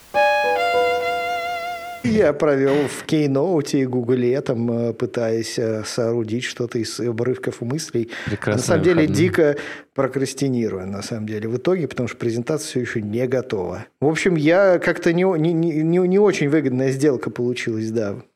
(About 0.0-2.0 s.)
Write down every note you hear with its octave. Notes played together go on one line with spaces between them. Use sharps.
D5 G#5
B4
F5
B4
F5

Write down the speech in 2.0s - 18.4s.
Я провел в Keynote и Гугле, там, э, пытаясь э, соорудить что-то из обрывков мыслей. Прекрасные на самом деле, выходные. дико прокрастинирую, на самом деле, в итоге, потому что презентация все еще не готова. В общем, я как-то не, не, не, не очень выгодная сделка получилась, да.